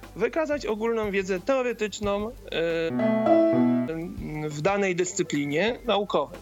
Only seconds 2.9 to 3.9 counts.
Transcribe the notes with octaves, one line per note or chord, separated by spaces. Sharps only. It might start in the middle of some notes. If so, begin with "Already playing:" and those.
Already playing: B2
A3
E4
B2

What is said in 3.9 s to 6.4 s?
w danej dyscyplinie naukowej.